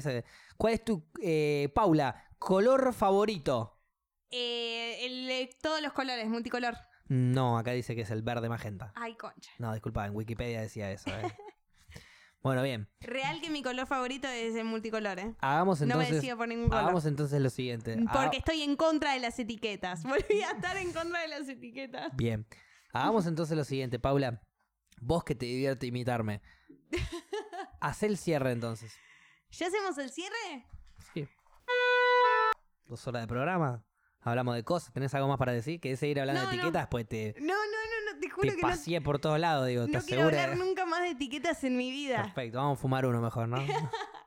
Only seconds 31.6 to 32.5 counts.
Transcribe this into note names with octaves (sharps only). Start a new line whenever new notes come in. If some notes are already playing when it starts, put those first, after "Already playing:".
B4
A4